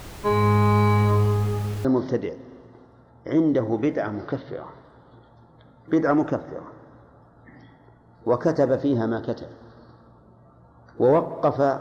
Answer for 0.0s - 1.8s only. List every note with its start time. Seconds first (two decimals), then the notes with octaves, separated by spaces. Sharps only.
0.25 G#2 G#3 G#4